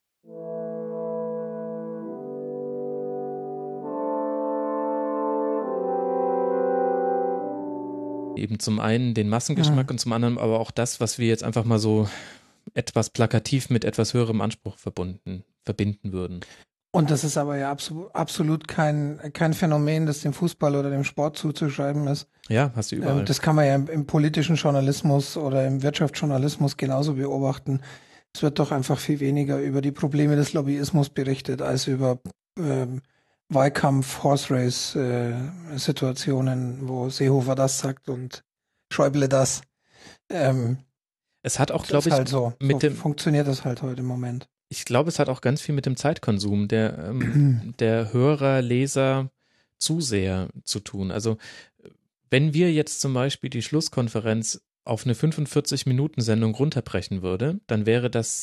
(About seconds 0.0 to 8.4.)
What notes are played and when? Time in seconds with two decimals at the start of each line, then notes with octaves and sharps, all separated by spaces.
0.25 E3 A3 E4 B4
2.03 D3 G3 B3
3.80 A3 D4 A4 C5
5.59 F#3 C4 G4 B4
7.36 B2 G3 D4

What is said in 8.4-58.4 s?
Eben zum einen den Massengeschmack ja. und zum anderen aber auch das, was wir jetzt einfach mal so etwas plakativ mit etwas höherem Anspruch verbunden, verbinden würden. Und das ist aber ja absolut, absolut kein, kein Phänomen, das dem Fußball oder dem Sport zuzuschreiben ist. Ja, hast du überall. Ähm, das kann man ja im, im politischen Journalismus oder im Wirtschaftsjournalismus genauso beobachten. Es wird doch einfach viel weniger über die Probleme des Lobbyismus berichtet als über ähm, Wahlkampf, Horse Race äh, Situationen, wo Seehofer das sagt und Schäuble das. Ähm, es hat auch, glaube ich, halt so. mit so dem funktioniert das halt heute im Moment. Ich glaube, es hat auch ganz viel mit dem Zeitkonsum der ähm, der Hörer, Leser, Zuseher zu tun. Also wenn wir jetzt zum Beispiel die Schlusskonferenz auf eine 45-Minuten-Sendung runterbrechen würde, dann wäre das